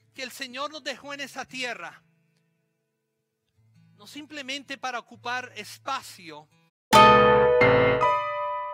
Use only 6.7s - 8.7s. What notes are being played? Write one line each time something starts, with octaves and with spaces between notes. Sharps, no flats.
C#2 B2 G#3 A4 B4 D#5
A1 C3 C7
D5 B5 D#6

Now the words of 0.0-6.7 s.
que el Señor nos dejó en esa tierra, no simplemente para ocupar espacio